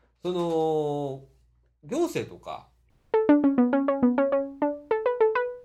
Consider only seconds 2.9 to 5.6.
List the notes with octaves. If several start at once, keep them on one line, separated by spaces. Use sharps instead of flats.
A4
D4
C#4
B3
C#4
C#4
B3
C#4
C#4
D4
A4
B4
A4
B4